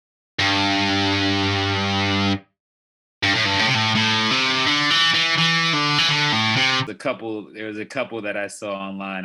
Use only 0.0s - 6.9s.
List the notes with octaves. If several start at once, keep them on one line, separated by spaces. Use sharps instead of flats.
G2
G2
A2
G2
A2
C3
A2
A2
C3
D3
E3
E3
E3
D3
E3
D3
A2
C3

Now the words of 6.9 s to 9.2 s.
a couple there was a couple that I saw online,